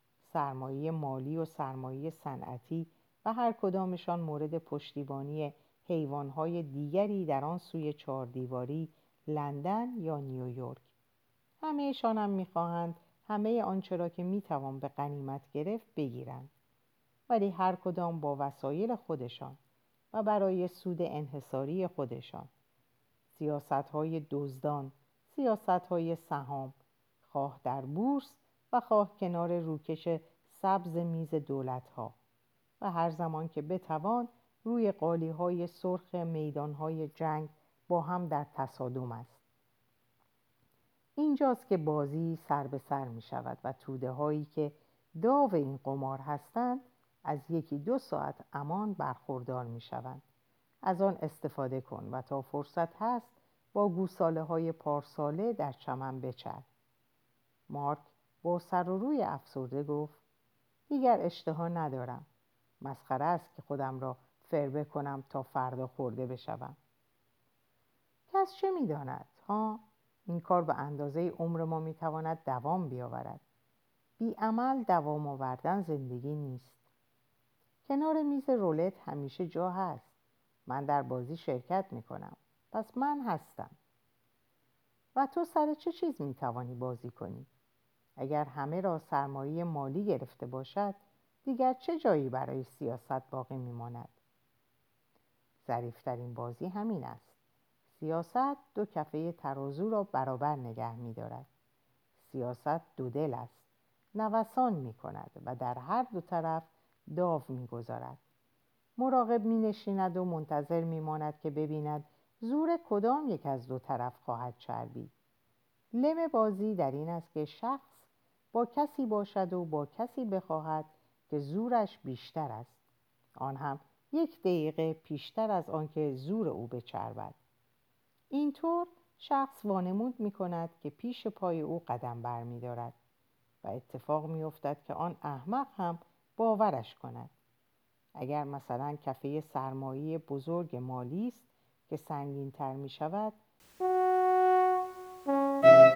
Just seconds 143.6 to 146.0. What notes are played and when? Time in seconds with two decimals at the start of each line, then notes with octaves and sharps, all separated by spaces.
143.81 F#4
145.27 C#4
145.64 C3 E5